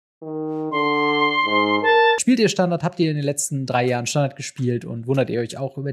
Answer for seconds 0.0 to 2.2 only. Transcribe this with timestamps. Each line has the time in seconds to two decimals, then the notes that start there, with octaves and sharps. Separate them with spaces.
0.22 D#3
0.72 D3 C6
1.46 G#2
1.83 A#4 A5